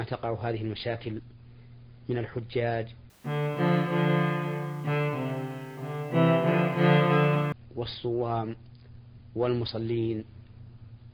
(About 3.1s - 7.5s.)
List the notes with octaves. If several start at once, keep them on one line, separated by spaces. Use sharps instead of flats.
D3
D3 F3
D3 F3
D3
C3
D3
C3 E3
D3 F3
D3 F3
D3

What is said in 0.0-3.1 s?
تقع هذه المشاكل من الحجاج